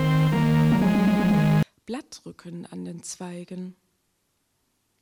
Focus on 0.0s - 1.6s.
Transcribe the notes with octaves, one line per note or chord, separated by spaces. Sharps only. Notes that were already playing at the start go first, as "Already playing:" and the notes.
Already playing: D#3 C4
D#3 A#3
F#3
F3 G#3
F#3
F3
F3
D#3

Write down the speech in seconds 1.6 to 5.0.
Blattrücken an den Zweigen